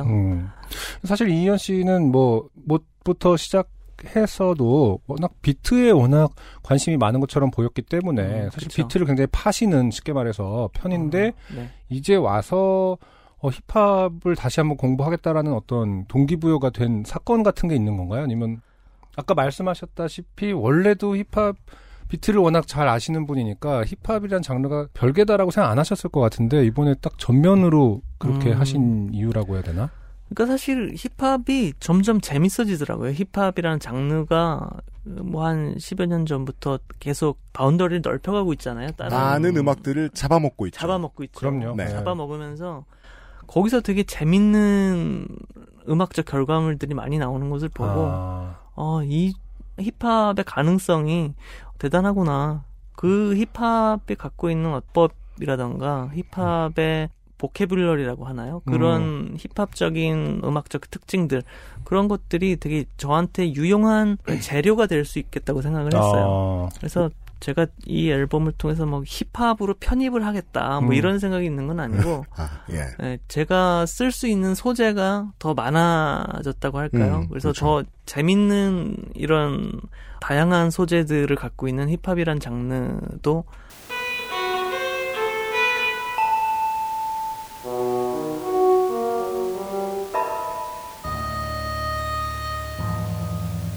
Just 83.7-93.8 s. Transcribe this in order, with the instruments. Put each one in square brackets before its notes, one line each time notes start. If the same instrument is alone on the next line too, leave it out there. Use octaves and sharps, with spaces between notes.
[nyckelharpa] B4
F#4
C5
A4
B4
[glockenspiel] A5
[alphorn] B2
D#3
F#4
A#3
F#3
G3
[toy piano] A#4 B4 D#5 E5 A5 B5
[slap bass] D2 A2 [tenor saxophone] D#5
[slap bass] E2 G#2 F3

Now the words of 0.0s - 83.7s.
음. 사실 이현 씨는 뭐 못부터 시작 해서도 워낙 비트에 워낙 관심이 많은 것처럼 보였기 때문에 음, 사실 그쵸. 비트를 굉장히 파시는 쉽게 말해서 편인데 네. 이제 와서 어, 힙합을 다시 한번 공부하겠다라는 어떤 동기부여가 된 사건 같은 게 있는 건가요? 아니면 아까 말씀하셨다시피 원래도 힙합 비트를 워낙 잘 아시는 분이니까 힙합이란 장르가 별개다라고 생각 안 하셨을 것 같은데 이번에 딱 전면으로 그렇게 음. 하신 이유라고 해야 되나? 그러니까 사실 힙합이 점점 재밌어지더라고요. 힙합이라는 장르가 뭐 한 10여 년 전부터 계속 바운더리를 넓혀가고 있잖아요. 다른 많은 음악들을 잡아먹고 있죠. 잡아먹고 있죠. 그럼요. 네. 잡아먹으면서 거기서 되게 재밌는 음악적 결과물들이 많이 나오는 것을 보고 아, 어, 이 힙합의 가능성이 대단하구나. 그 힙합이 갖고 있는 어법이라던가 힙합의 보케블러리라고 하나요? 그런 힙합적인 음악적 특징들 그런 것들이 되게 저한테 유용한 재료가 될 수 있겠다고 생각을 했어요. 아, 그래서 제가 이 앨범을 통해서 뭐 힙합으로 편입을 하겠다 뭐 음. 이런 생각이 있는 건 아니고 아, 예. 예, 제가 쓸 수 있는 소재가 더 많아졌다고 할까요? 음, 그래서 그렇죠. 더 재밌는 이런 다양한 소재들을 갖고 있는 힙합이란 장르도